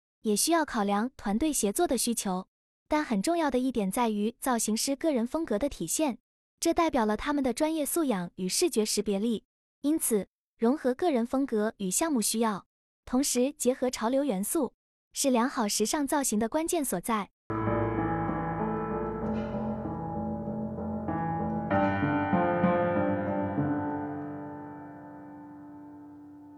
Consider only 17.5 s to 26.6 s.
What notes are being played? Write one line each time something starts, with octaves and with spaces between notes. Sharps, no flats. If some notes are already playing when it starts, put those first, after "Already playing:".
Already playing: A#1 A2
A#1
E3
E3
A3
A#1
F1
F1
E3
F1
F1
F1
E3
F1
G2
D3
F3
F3
G2
G2
D3